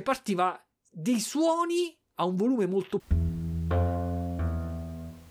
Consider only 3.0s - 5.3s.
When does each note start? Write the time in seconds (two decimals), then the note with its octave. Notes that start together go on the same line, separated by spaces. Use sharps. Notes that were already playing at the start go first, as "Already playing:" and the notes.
3.11 E2
3.71 F2
4.39 E2